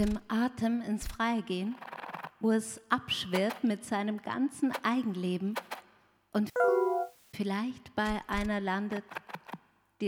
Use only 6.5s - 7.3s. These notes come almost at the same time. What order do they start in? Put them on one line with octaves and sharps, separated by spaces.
B4 F5 G4 F#4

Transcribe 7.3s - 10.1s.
vielleicht bei einer landet, die